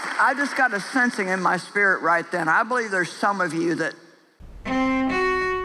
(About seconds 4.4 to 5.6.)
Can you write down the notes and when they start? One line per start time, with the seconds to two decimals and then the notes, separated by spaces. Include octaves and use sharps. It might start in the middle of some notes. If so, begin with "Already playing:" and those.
4.65 C4
5.11 F#4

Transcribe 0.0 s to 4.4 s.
I just got a sensing in my spirit right then. I believe there's some of you that